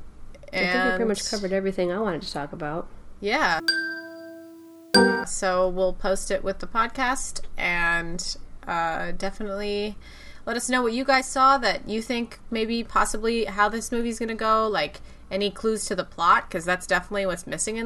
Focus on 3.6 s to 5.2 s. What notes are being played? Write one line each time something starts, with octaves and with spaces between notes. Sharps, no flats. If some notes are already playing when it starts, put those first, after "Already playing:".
Already playing: E4
G6
G3 B3 G4 A#4 G6